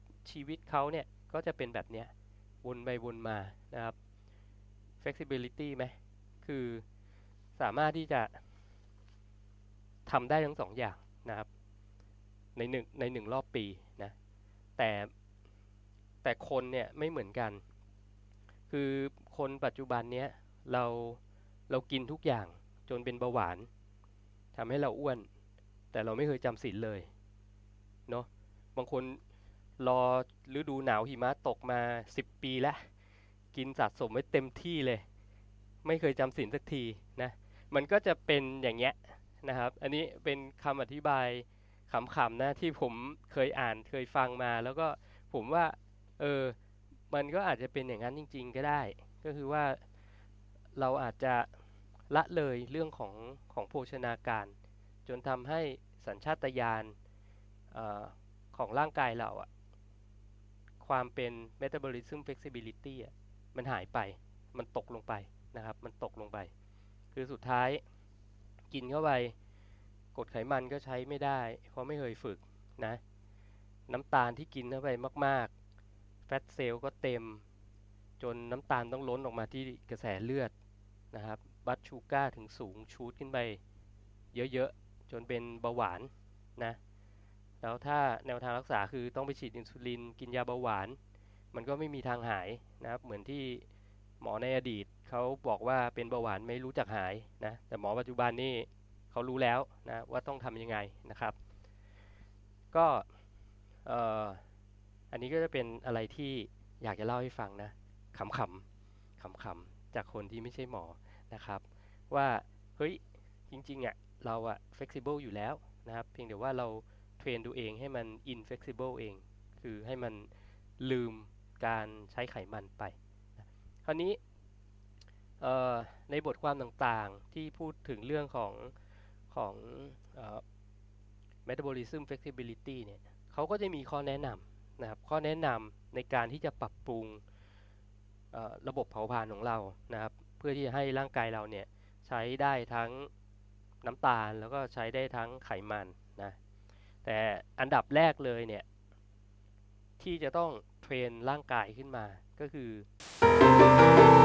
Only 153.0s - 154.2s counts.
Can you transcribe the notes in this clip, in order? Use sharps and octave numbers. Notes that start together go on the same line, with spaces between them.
E1 A#4
C3 C5
C3 D5
E3 A#4
C3 A4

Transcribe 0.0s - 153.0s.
ชีวิตเขาเนี่ยก็จะเป็นแบบเนี้ยวนไปวนมานะครับ flexibility ไหม คือสามารถที่จะทำได้ทั้งสองอย่างนะครับในหนึ่งในหนึ่งรอบปีนะแต่แต่คนเนี่ยไม่เหมือนกันคือคนปัจจุบันเนี้ยเราเรากินทุกอย่างจนเป็นเบาหวานทำให้เราอ้วนแต่เราไม่เคยจำศีลเลยเนาะบางคนรอฤดูหนาวหิมะตกมาสิบปีแล้วกินสะสมไว้เต็มที่เลยไม่เคยจำศีลสักทีนะมันก็จะเป็นอย่างเงี้ยนะครับ อันนี้เป็นคำอธิบายขำๆนะที่ผมเคยอ่านเคยฟังมา แล้วก็ผมว่าเออมันก็อาจจะเป็นอย่างนั้นจริง ๆ ก็ได้ก็คือว่าเราอาจจะละเลยเรื่องของของโภชนาการจนทำให้สัญชาตญาณของร่างกายเราอะ ความเป็น metabolism flexibility อะ มันหายไปมันตกลงไปนะครับ มันตกลงไปคือสุดท้ายกินเข้าไปกดไขมันก็ใช้ไม่ได้ เพราะไม่เคยฝึกนะน้ำตาลที่กินเข้าไปมากๆ แฟตเซลล์ก็เต็มจนน้ำตาลต้องล้นออกมาที่กระแสเลือดนะครับ บัตชูก้าถึงสูงชูดขึ้นไปเยอะๆ จนเป็นเบาหวานนะแล้วถ้าแนวทางรักษาคือต้องไปฉีดอินซูลินกินยาเบาหวานมันก็ไม่มีทางหายนะครับ เหมือนที่หมอในอดีตเขาบอกว่าเป็นเบาหวานไม่รู้จักหายนะแต่หมอปัจจุบันนี่เขารู้แล้วนะว่าต้องทำยังไงนะครับก็อันนี้ก็จะเป็นอะไรที่อยากจะเล่าให้ฟังนะขำๆขำๆจากคนที่ไม่ใช่หมอนะครับว่าเฮ้ยจริงๆอะ เราอะ flexible อยู่แล้ว นะครับ เพียงแต่ว่าเรา เทรนตัวเองให้มัน inflexible เอง คือให้มันลืมการใช้ไขมันไปคราวนี้ในบทความต่างๆที่พูดถึงเรื่องของของ metabolism flexibility เนี่ย เขาก็จะมีข้อแนะนำนะครับ ข้อแนะนำในการที่จะปรับปรุงระบบเผาผลาญของเรานะครับ เพื่อที่จะให้ร่างกายเราเนี่ยใช้ได้ทั้งน้ำตาลแล้วก็ใช้ได้ทั้งไขมันนะแต่อันดับแรกเลยเนี่ยที่จะต้องเทรนร่างกายขึ้นมาก็คือ